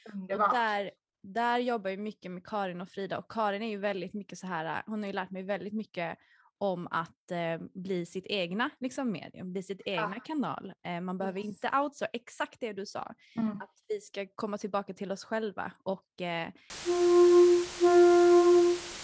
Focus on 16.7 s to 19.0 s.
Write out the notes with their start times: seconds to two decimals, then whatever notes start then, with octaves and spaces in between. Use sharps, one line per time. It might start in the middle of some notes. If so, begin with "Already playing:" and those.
16.86 F4
17.81 F4